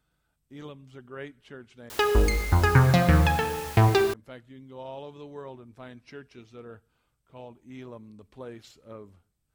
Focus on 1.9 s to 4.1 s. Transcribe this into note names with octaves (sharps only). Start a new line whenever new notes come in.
G#4
G#1
C7
F2
G#4
C3
F3
D#2
G#5
A4
A2
G4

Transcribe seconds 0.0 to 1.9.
Elim's a great church name.